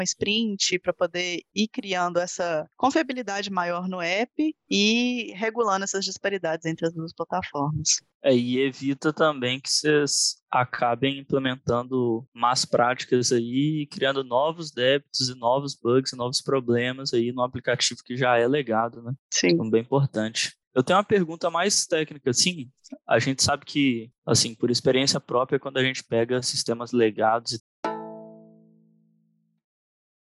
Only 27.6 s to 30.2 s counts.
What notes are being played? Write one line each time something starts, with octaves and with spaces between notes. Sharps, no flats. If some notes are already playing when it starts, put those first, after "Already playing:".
E3 A3